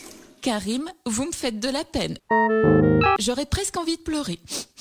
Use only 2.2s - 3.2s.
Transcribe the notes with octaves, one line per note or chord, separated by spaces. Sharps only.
A3 A#5
A4
D#2 G#2
A#4
G4 G#5 E6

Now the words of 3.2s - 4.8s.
J'aurais presque envie de pleurer.